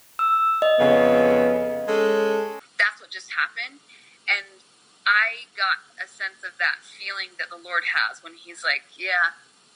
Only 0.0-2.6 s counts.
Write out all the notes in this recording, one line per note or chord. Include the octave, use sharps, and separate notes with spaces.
E6
D#5
F2 C#3 B3
G#3 C#4 A4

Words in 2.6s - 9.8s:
that's what just happened. And I got a sense of that feeling that the Lord has when He's like, Yeah,